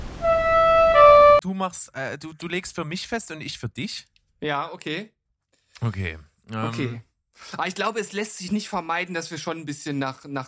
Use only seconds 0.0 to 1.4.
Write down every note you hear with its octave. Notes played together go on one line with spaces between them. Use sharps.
E5
D5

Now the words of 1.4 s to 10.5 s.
Du machst, äh, du, du legst für mich fest und ich für dich? Ja, okay. Okay. Ähm, Okay. Aber ich glaube, es lässt sich nicht vermeiden, dass wir schon ein bisschen nach, nach